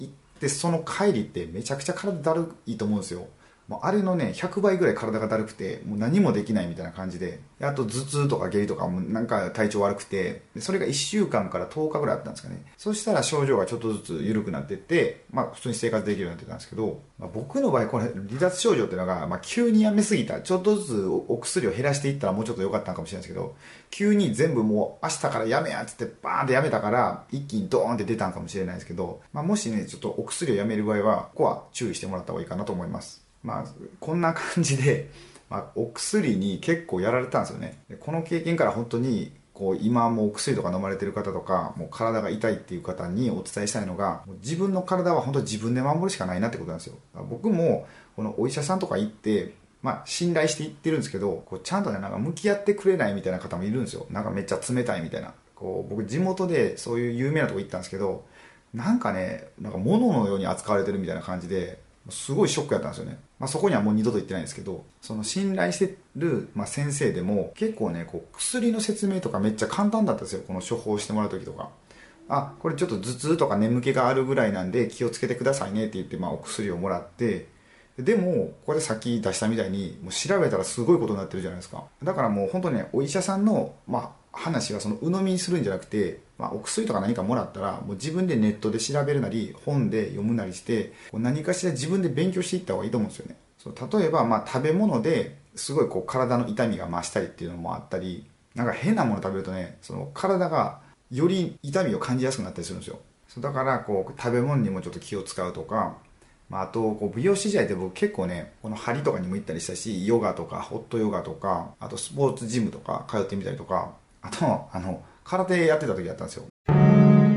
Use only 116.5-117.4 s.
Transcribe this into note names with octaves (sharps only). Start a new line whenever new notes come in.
D3 F3 F#3 G#3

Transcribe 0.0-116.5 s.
でその帰りってめちゃくちゃ体だるいと思うんですよ。もうあれのね、100倍ぐらい体がだるくて、もう何もできないみたいな感じで、あと頭痛とか下痢とかもなんか体調悪くて、それが1週間から10日ぐらいあったんですかね。そしたら症状がちょっとずつ緩くなってって、まあ普通に生活できるようになってたんですけど、まあ、僕の場合これ離脱症状っていうのが、まあ急にやめすぎた。ちょっとずつお薬を減らしていったらもうちょっと良かったのかもしれないですけど、急に全部もう明日からやめやっつってバーンってやめたから、一気にドーンって出たんかもしれないですけど、まあもしね、ちょっとお薬をやめる場合は、ここは注意してもらった方がいいかなと思います。まあ、こんな感じで、まあ、お薬に結構やられたんですよね。この経験から本当に、こう、今もお薬とか飲まれてる方とか、もう体が痛いっていう方にお伝えしたいのが、自分の体は本当自分で守るしかないなってことなんですよ。僕も、このお医者さんとか行って、まあ、信頼して行ってるんですけど、こうちゃんとね、なんか向き合ってくれないみたいな方もいるんですよ。なんかめっちゃ冷たいみたいな。こう、僕地元でそういう有名なとこ行ったんですけど、なんかね、なんか物のように扱われてるみたいな感じで、すごいショックやったんですよね。まあ、そこにはもう二度と行ってないんですけど、その信頼してる、まあ、先生でも結構ね、こう薬の説明とかめっちゃ簡単だったんですよ。この処方してもらう時とか。あ、これちょっと頭痛とか眠気があるぐらいなんで気をつけてくださいねって言って、まあ、お薬をもらって、でも、ここでさっき出したみたいに、もう調べたらすごいことになってるじゃないですか。だからもう本当にね、お医者さんの、まあ、話はその鵜呑みにするんじゃなくて、まあ、お薬とか何かもらったら、もう自分でネットで調べるなり、本で読むなりして、何かしら自分で勉強していった方がいいと思うんですよね。そう例えば、まあ、食べ物ですごいこう体の痛みが増したりっていうのもあったり、なんか変なもの食べるとね、その体がより痛みを感じやすくなったりするんですよ。そうだから、こう、食べ物にもちょっと気を使うとか、まあ、あと、こう、美容師時代って僕結構ね、この針とかにも行ったりしたし、ヨガとか、ホットヨガとか、あとスポーツジムとか通ってみたりとか、あと、あの、空手やってた時やったんですよ。